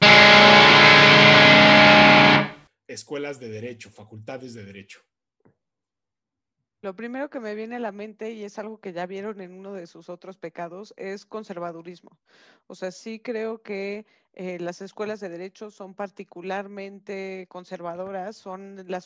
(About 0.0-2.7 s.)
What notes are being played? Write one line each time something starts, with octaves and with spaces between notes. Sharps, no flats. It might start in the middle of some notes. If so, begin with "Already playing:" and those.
D3 G#3